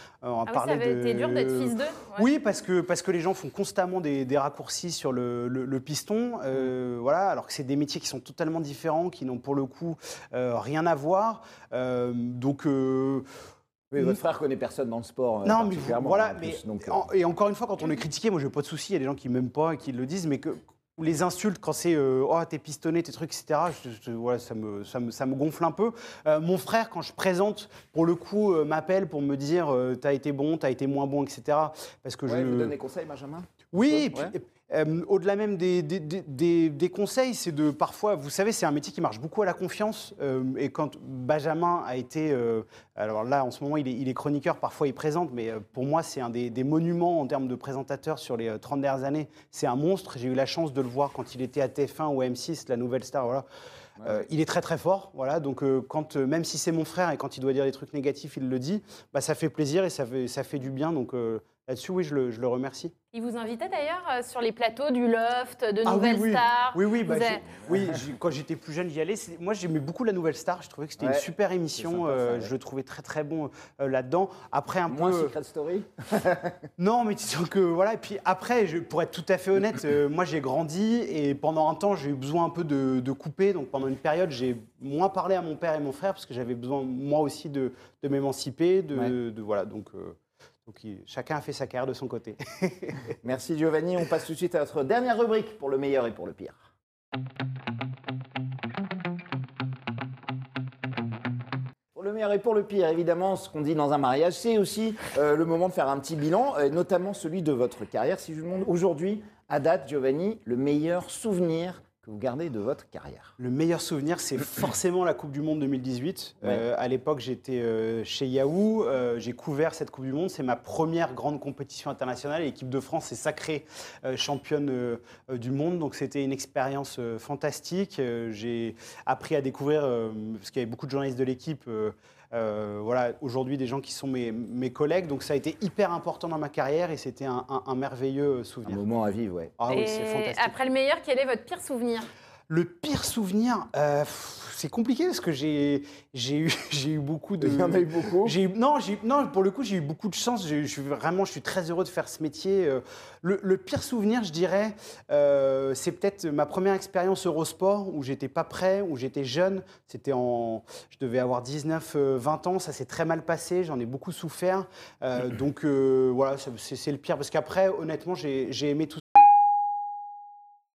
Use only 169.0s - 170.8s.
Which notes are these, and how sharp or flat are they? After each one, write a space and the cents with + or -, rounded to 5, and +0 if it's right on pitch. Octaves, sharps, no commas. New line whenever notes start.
G#5 -20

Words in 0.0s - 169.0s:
Euh, on Ah oui, ça avait de- été dur d'être fils d'eux. ouais. oui, parce que, parce que les gens font constamment des, des raccourcis sur le, le- le piston, euh, voilà, alors que c'est des métiers qui sont totalement différents, qui n'ont pour le coup euh, rien à voir. Euh, donc, euh, Oui, votre frère connaît personne dans le sport. non, mais voilà, en mais plus, donc, en- et encore une fois, quand on est critiqué, moi, j'ai pas de souci. Il y a des gens qui m'aiment pas et qui le disent, mais que ou les insultes quand c'est euh, oh t'es pistonné tes trucs etc je- je- voilà ça me, ça me ça me gonfle un peu Euh, mon frère quand je présente pour le coup euh, m'appelle pour me dire t'as été bon t'as été moins bon etc parce que ouais, je vous donnez des conseils, Benjamin oui, Ouais. et puis, euh, au-delà même des, des, des- des- conseils, c'est de parfois, vous savez, c'est un métier qui marche beaucoup à la confiance. euh, et quand Benjamin a été, euh, alors là, en ce moment, il est, il est chroniqueur, parfois il présente, mais euh, pour moi, c'est un des, des monuments en termes de présentateur sur les euh, 30 dernières années. C'est un monstre. J'ai eu la chance de le voir quand il était à TF1 ou à M6, la nouvelle star. Voilà. Euh, il est très très fort, voilà. Donc euh, quand, euh, même si c'est mon frère et quand il doit dire des trucs négatifs, il le dit. Bah ça fait plaisir et ça fait, ça fait du bien. Donc euh, là-dessus, oui, je le, je le remercie. Il vous invitait d'ailleurs euh, sur les plateaux du Loft, de Ah oui, Nouvelles oui. Stars. Oui, oui, bah, avez- oui quand j'étais plus jeune, j'y allais. Moi, j'aimais beaucoup la Nouvelle Star. Je trouvais que c'était Ouais, une super émission. sympa, ça, euh, ouais. Je le trouvais très, très bon euh, là-dedans. Après, un Moins peu. Secret Story Non, mais disons que voilà. Et puis après, je, pour être tout à fait honnête, euh, moi j'ai grandi et pendant un temps j'ai eu besoin un peu de, de couper. Donc pendant une période, j'ai moins parlé à mon père et mon frère parce que j'avais besoin moi aussi de, de m'émanciper. De, Ouais. de- voilà. Donc, euh, donc chacun a fait sa carrière de son côté. Merci Giovanni. On passe tout de suite à notre dernière rubrique pour le meilleur et pour le pire. Pour le meilleur et pour le pire, évidemment, ce qu'on dit dans un mariage, c'est aussi euh, le moment de faire un petit bilan, euh, notamment celui de votre carrière. Si je vous demande aujourd'hui, à date, Giovanni, le meilleur souvenir que vous gardez de votre carrière. Le meilleur souvenir, c'est forcément la Coupe du Monde 2018. Ouais. Euh, à l'époque, j'étais euh, chez Yahoo. euh, j'ai couvert cette Coupe du Monde. C'est ma première grande compétition internationale. L'équipe de France est sacrée championne du monde. Donc, c'était une expérience fantastique. J'ai appris à découvrir, parce qu'il y avait beaucoup de journalistes de l'équipe. Euh, voilà, aujourd'hui des gens qui sont mes, mes collègues, donc ça a été hyper important dans ma carrière et c'était un, un- un merveilleux Un souvenir. moment à vivre, ouais. Ah oui, Et c'est fantastique. après le meilleur, quel est votre pire souvenir? Le pire souvenir, euh, c'est compliqué parce que j'ai j'ai eu j'ai eu beaucoup de. Il y en a eu beaucoup. J'ai eu- non j'ai non pour le coup j'ai eu beaucoup de chance. Je suis vraiment je suis très heureux de faire ce métier. Euh, Le, le pire souvenir je dirais euh, c'est peut-être ma première expérience Eurosport où j'étais pas prêt où j'étais jeune. C'était en je devais avoir 19 euh, 20 ans. Ça s'est très mal passé. J'en ai beaucoup souffert. Euh, donc euh, voilà c'est c'est le pire parce qu'après honnêtement j'ai j'ai aimé tout